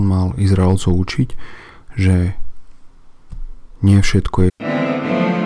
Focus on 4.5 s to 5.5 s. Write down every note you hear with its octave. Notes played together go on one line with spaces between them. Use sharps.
D3 E3 G#3 B3 C4
F3 F#3 A3 B3 D4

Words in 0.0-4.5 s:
mal Izraelcov učiť, že nie všetko